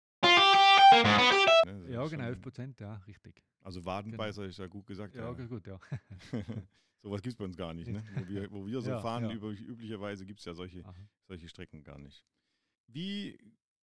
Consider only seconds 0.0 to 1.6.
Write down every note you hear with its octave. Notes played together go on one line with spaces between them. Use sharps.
F4
G4
G4
G5
A#3
G#2
B3
G4
E5